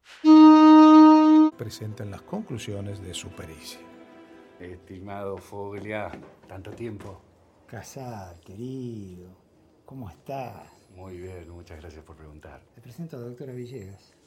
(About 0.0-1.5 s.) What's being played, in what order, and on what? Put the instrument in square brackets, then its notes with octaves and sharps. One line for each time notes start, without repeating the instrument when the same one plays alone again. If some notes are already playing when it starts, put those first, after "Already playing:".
[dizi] D#4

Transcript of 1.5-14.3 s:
presenten las conclusiones de su pericia. Estimado Foglia, tanto tiempo. Casal, querido, ¿cómo estás? Muy bien, muchas gracias por preguntar. Te presento a la doctora Villegas.